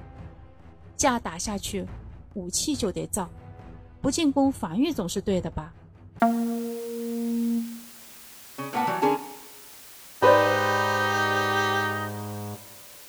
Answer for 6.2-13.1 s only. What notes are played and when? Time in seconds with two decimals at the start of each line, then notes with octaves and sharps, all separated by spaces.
6.22 A#3
8.58 C#3
8.73 A2 A#3 B3 B4 F#5 A5
8.87 E3 F#3 G3
9.02 D3 C#4 G#4 A#4 A5
10.22 G#2 D#4 G4 B4 C5 D5